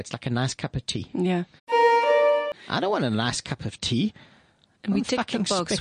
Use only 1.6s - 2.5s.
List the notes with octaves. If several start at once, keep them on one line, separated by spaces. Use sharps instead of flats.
A#4
D5